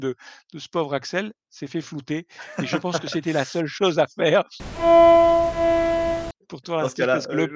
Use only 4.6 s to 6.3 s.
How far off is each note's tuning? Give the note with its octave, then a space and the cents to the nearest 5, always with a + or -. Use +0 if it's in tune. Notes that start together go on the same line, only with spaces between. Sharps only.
E4 +35
E4 +20